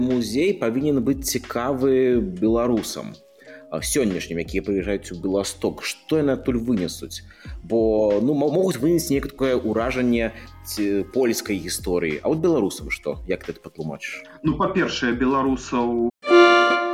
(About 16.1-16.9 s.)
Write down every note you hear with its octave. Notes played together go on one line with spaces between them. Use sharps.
F4 D5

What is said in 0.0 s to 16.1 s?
музей павінен быць цікавы беларусам сённяшнім якія прыязджаюць у беласток што яны адтуль вынесуць бо ну могуць вынесці некае ўражанне польскай гісторыі А вот беларусам што як ты патлумачыш Ну па-першае беларусаў